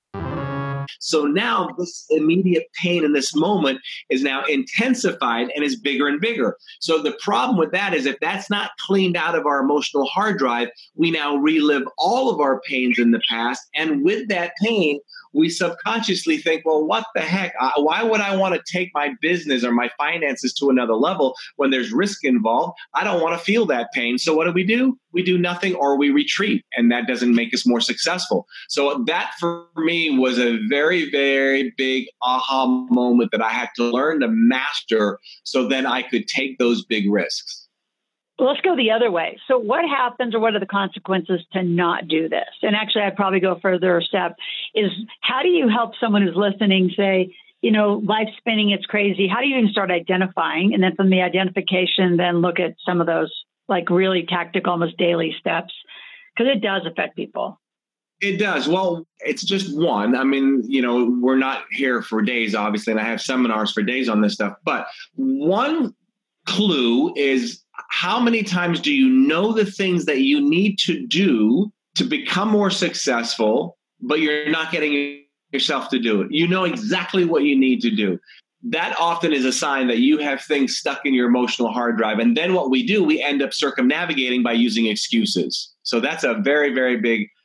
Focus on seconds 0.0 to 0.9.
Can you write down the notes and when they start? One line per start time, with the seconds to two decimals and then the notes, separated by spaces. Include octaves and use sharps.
0.14 G2
0.20 E2
0.25 C3
0.31 D3
0.37 C#3